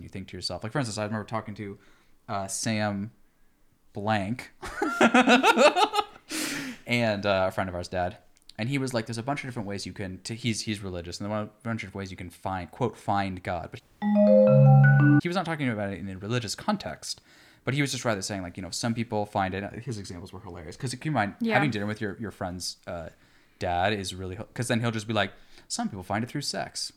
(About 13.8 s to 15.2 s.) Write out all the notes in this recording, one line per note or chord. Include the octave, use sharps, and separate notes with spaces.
G#3
D#5
C5
C#3
G5
F#6
D4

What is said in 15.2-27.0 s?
he was not talking about it in a religious context but he was just rather saying like you know some people find it his examples were hilarious because keep in mind Yeah. having dinner with your your friend's uh, dad is really because then he'll just be like some people find it through sex.